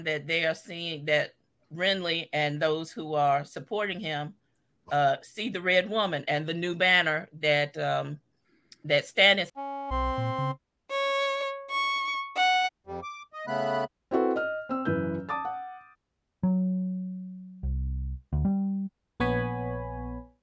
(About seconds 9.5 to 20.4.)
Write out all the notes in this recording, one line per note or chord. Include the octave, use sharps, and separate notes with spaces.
C#4
B1 C4 C6
A#2
C#3
C#5
C#6
F#5
F2 G3
D6
D#5
C#3 A3 B3 B5 F#6
C4 E4 F#4 A4 B4
D#5 F6
C4 E6
F#1 E3 B4 G6
A5 D6 D#6 A6
F#5
F#3
C2
D2
G3
A#1 B3 C#5 G#5 B5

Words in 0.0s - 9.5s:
that they are seeing that Renly and those who are supporting him uh, see the red woman and the new banner that um, that Stannis